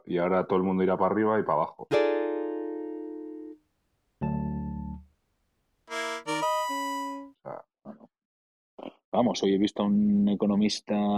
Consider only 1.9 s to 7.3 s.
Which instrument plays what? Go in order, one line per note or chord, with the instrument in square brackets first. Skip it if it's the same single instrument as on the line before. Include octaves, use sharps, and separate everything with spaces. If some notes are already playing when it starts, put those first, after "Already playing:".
[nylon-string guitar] D#4 F4 G#4 A4 D5
[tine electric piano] D2 F#3 A5
[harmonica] A#3 E4
[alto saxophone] D#3 [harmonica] A#4 D5
[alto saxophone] D#5 [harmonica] B5
[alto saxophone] C#4